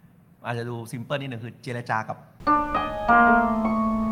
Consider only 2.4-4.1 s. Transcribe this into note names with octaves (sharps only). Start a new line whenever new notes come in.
D4
D#5 G#5
A#3 C6
A3
C#6